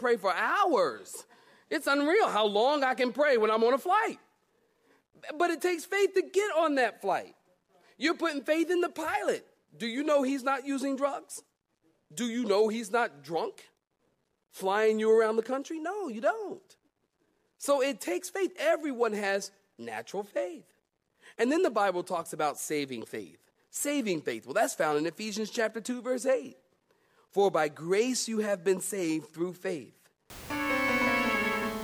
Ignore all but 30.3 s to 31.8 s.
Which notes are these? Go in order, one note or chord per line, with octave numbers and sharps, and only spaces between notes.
D4 E4 A4 C#5
C4
B3
B3
A#3
A3
G#3
A3
G#3
A3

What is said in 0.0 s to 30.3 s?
pray for hours. It's unreal how long I can pray when I'm on a flight. But it takes faith to get on that flight. You're putting faith in the pilot. Do you know he's not using drugs? Do you know he's not drunk? Flying you around the country? No, you don't. So it takes faith. Everyone has natural faith. And then the Bible talks about saving faith. Saving faith. Well, that's found in Ephesians chapter 2 verse 8. For by grace you have been saved through faith